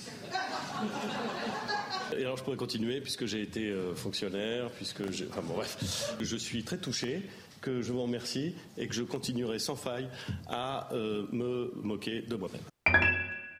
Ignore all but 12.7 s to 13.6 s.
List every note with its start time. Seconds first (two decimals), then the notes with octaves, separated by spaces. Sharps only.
12.86 D7
12.94 G#6
13.02 E7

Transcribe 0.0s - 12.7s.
Et alors je pourrais continuer puisque j'ai été euh, fonctionnaire, puisque j'ai... Enfin bon bref, je suis très touché, que je vous remercie et que je continuerai sans faille à euh, me moquer de moi-même.